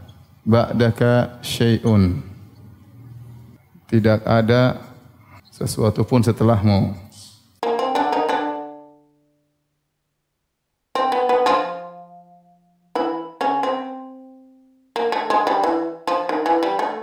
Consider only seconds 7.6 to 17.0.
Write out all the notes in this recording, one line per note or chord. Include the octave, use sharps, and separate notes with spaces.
A#3
C4
D3 D4
D#3 D#4
D3 D4
C4
B3
B3
F3 F4
E3 E4
C#3 C#4
C4
A#3
A3
G#3
G3
E3
F3
D#3
E3
G3
A3